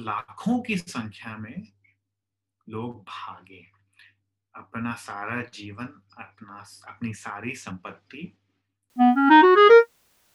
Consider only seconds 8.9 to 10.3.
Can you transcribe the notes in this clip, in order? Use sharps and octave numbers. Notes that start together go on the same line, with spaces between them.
B3
C#4
D#4
F#4
G#4
A#4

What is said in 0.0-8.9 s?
लाखों की संख्या में लोग भागे अपना सारा जीवन, अपना, अपनी सारी संपत्ति